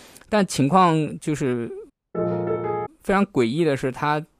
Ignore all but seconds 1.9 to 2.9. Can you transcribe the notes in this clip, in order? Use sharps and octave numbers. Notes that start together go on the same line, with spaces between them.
A#2 F3 G#3 A4
A#4
A4
G#4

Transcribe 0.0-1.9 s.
但情况就是。